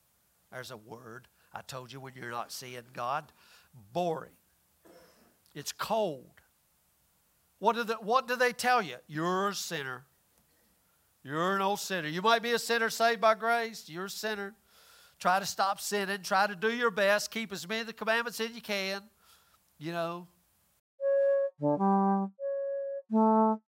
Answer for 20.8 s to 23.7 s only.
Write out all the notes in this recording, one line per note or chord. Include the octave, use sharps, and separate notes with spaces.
C#5
D3
G3
C#5
A3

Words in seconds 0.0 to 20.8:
There's a word. I told you when you're not seeing God, boring. It's cold. What do, the, what do they tell you? You're a sinner. You're an old sinner. You might be a sinner saved by grace. You're a sinner. Try to stop sinning. Try to do your best. Keep as many of the commandments as you can. You know,